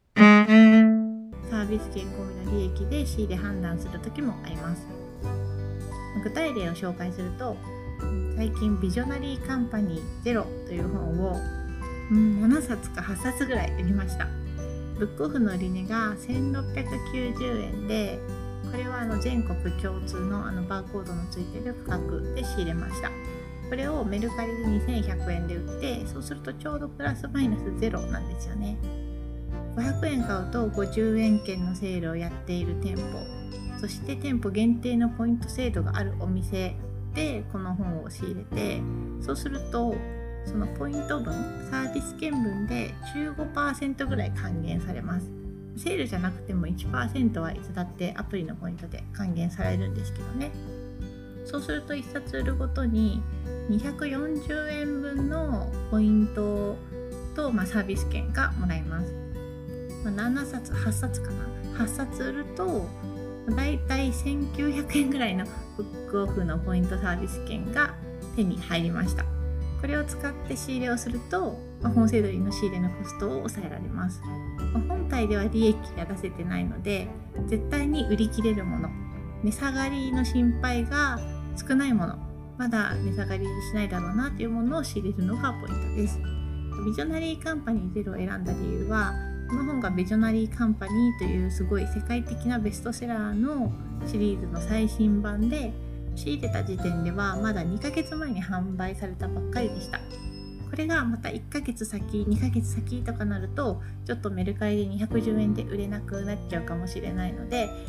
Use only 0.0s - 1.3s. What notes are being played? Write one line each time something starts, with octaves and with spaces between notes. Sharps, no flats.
G#3
A3